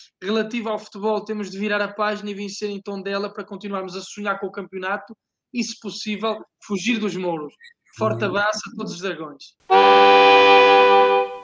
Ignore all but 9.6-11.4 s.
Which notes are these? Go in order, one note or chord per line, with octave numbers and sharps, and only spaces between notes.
G4 B4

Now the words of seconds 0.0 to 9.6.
Relativo ao futebol, temos de virar a página e vencer em tom dela para continuarmos a sonhar com o campeonato e, se possível, fugir dos mouros. Forte abraço a todos os dragões.